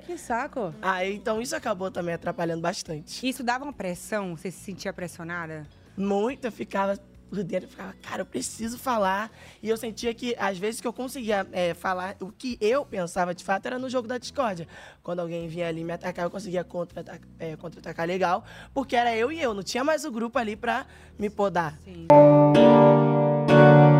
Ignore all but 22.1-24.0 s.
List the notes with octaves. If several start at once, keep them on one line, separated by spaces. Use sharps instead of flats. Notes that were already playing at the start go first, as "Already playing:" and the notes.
Already playing: D3 G3 D4
D3 G3 A#3
D3 F#3 A#3 F#4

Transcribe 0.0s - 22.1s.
Que saco. Aí, então isso acabou também atrapalhando bastante. Isso dava uma pressão? Você se sentia pressionada? Muito, eu ficava por dentro eu ficava, cara, eu preciso falar. E eu sentia que, às vezes, que eu conseguia é, falar o que eu pensava de fato era no jogo da discórdia. Quando alguém vinha ali me atacar, eu conseguia contra-atacar é, contra legal, porque era eu e eu, não tinha mais o grupo ali pra me podar. Sim.